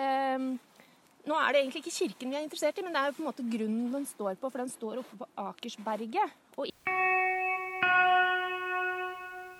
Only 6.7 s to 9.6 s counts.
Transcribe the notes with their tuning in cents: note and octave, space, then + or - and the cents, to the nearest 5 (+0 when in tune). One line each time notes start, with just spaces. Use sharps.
F#4 +10
F#4 -20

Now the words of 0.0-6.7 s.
eh, nå er det egentlig ikke kirken vi er interessert i, men det er jo på en måte grunnen den står på. For den står oppe på Akersberget. Og